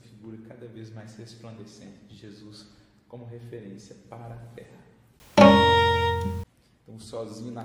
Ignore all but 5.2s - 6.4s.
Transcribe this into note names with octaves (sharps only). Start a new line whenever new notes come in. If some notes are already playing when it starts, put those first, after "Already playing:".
F1 A2 C#4 D4 A#4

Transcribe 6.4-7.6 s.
Então, sozinho na